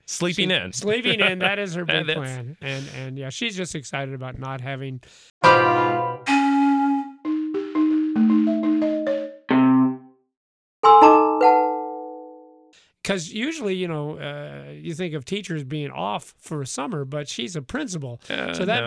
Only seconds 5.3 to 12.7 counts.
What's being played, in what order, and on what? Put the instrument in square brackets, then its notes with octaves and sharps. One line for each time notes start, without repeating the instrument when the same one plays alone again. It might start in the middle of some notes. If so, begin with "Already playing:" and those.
[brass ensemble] G#2 F4 [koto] B2 G4 [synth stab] C5 F5 B5
[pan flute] C#4
[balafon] D#4
G4
D#4
D#4
A3
D#4
E5
D#4
D#5
C#5
[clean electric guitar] C3
[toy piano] A4 G#5 C6 E6
D#4 A4 D#5 A5 A#5 D6
B4 F#5 A5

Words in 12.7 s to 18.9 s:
Because usually, you know, uh, you think of teachers being off for summer, but she's a principal, Uh, so that no.